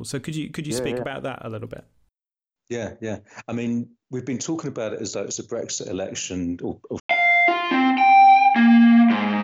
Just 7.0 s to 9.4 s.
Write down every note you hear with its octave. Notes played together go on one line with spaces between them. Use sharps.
F5
F4
C4
G5
A#3
G#2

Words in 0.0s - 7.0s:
So could you could you yeah, speak yeah. about that a little bit? Yeah, yeah. I mean, we've been talking about it as though it's a Brexit election, or, or